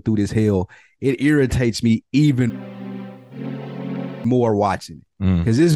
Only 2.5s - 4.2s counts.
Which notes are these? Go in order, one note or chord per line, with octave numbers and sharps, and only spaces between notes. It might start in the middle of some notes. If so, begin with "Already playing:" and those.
Already playing: B2 G3 C4
C#3 F#3 A3 C4 A#4
B4
A#4